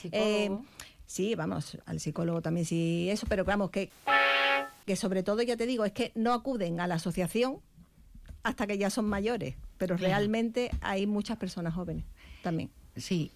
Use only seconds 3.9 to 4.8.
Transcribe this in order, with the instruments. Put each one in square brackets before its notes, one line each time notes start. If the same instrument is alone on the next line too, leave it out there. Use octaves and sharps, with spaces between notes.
[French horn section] G2 C#3 C#4 [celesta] G#5 E6 A6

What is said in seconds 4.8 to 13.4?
que sobre todo ya te digo, es que no acuden a la asociación hasta que ya son mayores, pero Claro. realmente hay muchas personas jóvenes también. Sí,